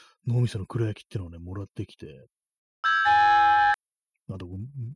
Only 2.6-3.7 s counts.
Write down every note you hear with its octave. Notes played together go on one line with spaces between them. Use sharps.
E6 G6 G#6
G#5 A6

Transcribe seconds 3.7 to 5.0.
あと、